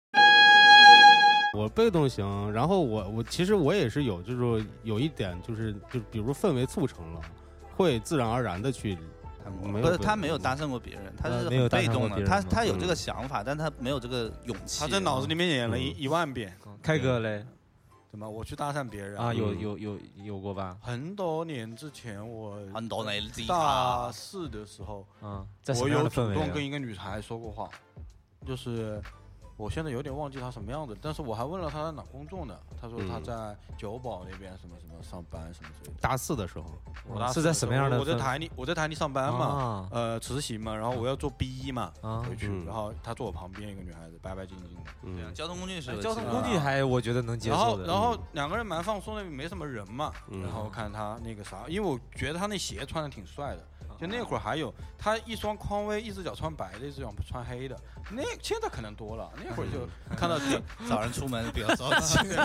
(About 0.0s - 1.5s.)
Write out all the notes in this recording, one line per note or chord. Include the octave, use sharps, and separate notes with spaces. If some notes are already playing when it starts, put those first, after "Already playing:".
G#5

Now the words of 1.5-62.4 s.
我被动型，然后我我其实我也是有，就是说有一点就是就比如氛围促成了，会自然而然的去，他没有不是被他没有搭讪过别人，他是呃没有搭讪过很被动的，他他有这个想法，但他没有这个勇气。他在脑子里面演了一嗯一万遍，开哥嘞怎么我去搭讪别人啊，有嗯有有有过吧？很多年之前，我很多年大四的时候，嗯，在什我么样有主动？跟一个女孩说过话，就是我现在有点忘记他什么样子，但是我还问了他在哪工作呢？他说她嗯在九堡那边什么什么上班什么之类的。大四的时候，我大是在四的时候什么样的我在台里，我在台里上班嘛，啊呃，实习嘛，然后我要做 B 一嘛，啊回去，嗯然后他坐我旁边一个女孩子，白白净净的，对啊嗯交通工具是有交通工具还我觉得能接受的。后然后两个人蛮放松的，没什么人嘛，嗯然后看他那个啥，因为我觉得他那鞋穿的挺帅的，就那会儿还有他一双匡威，一只脚穿白的，一只脚穿黑的，那现在可能多了，那会儿就看到这，早上出门比较着急。